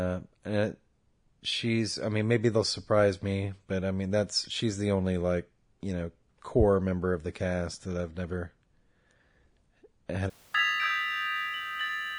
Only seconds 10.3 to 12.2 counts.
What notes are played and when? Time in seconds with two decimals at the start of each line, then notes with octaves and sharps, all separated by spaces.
10.54 D#6 E6 G#6 A6 B6 F7
10.80 D#6 E6 G6 G#6 D7
11.54 F#7
11.80 A6 F#7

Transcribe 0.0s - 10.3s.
uh, and it, she's I mean maybe they'll surprise me, but I mean that's she's the only like you know core member of the cast that I've never had